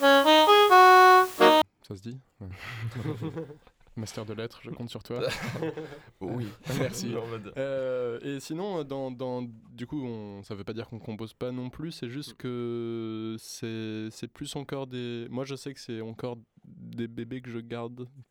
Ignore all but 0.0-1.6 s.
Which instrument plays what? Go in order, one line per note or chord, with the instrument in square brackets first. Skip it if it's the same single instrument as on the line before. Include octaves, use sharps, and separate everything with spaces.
[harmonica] C#4
D#4
G#4
F#4
F#3 A#3 D#4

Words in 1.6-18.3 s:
ça se dit Ouais. Master de lettres, je compte sur toi. Oui, Merci. va dire. Euh, et sinon, dans, dans- du coup, on, ça veut pas dire qu'on compose pas non plus, c'est juste que c'est c'est plus encore des. Moi, je sais que c'est encore des bébés que je garde